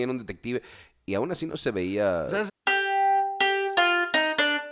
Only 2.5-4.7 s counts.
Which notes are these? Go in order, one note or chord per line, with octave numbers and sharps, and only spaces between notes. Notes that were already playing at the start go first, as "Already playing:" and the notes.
G4
G4
F4
D#4
D4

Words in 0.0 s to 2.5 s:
y era un detective, y aún así no se veía. ¿Sabes